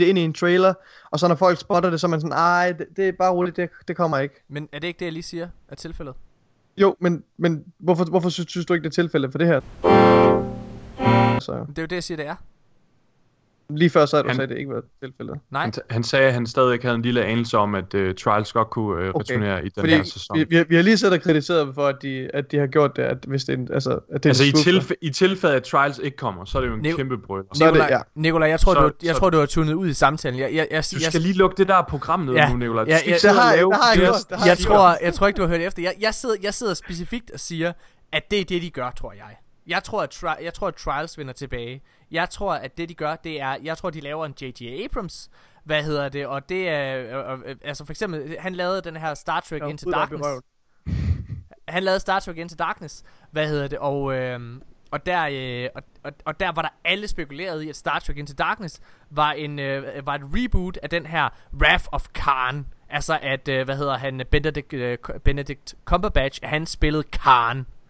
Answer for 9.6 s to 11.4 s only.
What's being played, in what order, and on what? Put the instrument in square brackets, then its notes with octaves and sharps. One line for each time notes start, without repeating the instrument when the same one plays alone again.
[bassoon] F2 [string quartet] A#2 G3 C4 G4
[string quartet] A#2 G3 C4